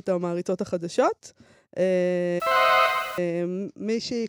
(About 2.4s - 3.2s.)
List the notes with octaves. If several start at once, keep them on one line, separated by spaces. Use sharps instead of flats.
C5 D#5 E5 F#5